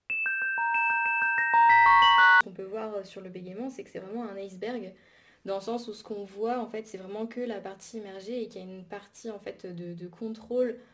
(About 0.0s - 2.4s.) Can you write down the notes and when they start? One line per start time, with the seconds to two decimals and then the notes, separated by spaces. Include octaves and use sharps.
0.10 E7
0.26 G6
0.42 G6
0.58 A#5
0.74 E7
0.90 G6
1.06 E7
1.22 G6
1.38 A#6
1.54 A#5
1.69 B6
1.86 C#6
2.02 F#7
2.18 F#6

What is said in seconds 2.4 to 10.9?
qu'on peut voir sur le bégaiement, c'est que c'est vraiment un iceberg. Dans le sens où ce qu'on voit, en fait, c'est vraiment que la partie immergée et qu'il y a une partie, en fait, de, de contrôle